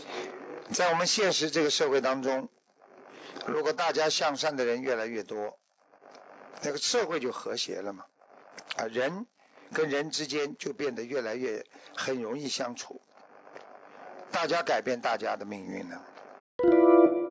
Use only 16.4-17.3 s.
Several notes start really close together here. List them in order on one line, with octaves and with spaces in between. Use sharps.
B4 F4 E4 D5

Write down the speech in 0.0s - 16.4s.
在我们现实这个社会当中，如果大家向善的人越来越多，那个社会就和谐了嘛啊，人跟人之间就变得越来越很容易相处，大家改变大家的命运呢。